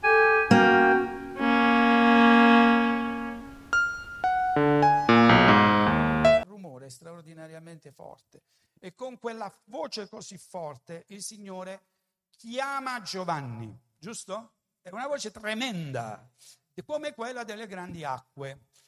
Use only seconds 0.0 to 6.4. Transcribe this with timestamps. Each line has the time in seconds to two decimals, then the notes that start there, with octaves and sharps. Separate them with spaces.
0.04 G4 A4 G#5
0.51 A#3 C#4 F#4 G5
1.39 A#3 C#4
3.73 F6
4.24 F#5
4.56 D3
4.82 G#5
5.09 A#2
5.29 B1
5.48 G#2
5.86 D#2
6.25 E5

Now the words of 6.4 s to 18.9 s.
rumore è straordinariamente forte. E con quella voce così forte il Signore chiama Giovanni, giusto? È una voce tremenda, come quella delle grandi acque.